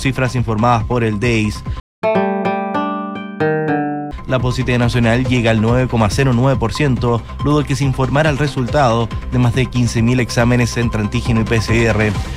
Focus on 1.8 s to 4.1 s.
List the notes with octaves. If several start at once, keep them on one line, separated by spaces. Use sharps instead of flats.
A3
G3
G3
D4
G5
D#3
D3